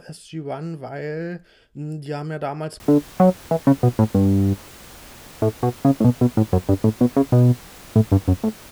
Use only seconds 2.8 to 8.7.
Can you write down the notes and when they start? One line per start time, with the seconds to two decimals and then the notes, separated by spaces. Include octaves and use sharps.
2.88 D3
3.20 F#3
3.51 E3
3.67 C#3
3.83 B2
3.99 A2
4.15 G2
5.42 A2
5.63 B2
5.85 C#3
6.00 A2
6.05 B2
6.21 B2
6.37 A2
6.53 F#2
6.69 G2
6.84 A2
7.01 B2
7.17 C#3
7.32 B2
7.96 A2
8.12 G2
8.28 F#2
8.43 A2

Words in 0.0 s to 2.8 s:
SG-1, weil die haben ja damals